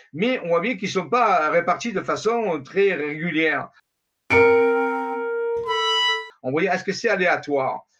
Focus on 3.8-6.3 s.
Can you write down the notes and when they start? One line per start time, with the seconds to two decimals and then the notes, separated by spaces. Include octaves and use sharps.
4.30 C4 A#4 C#7 D7
5.67 A4 B5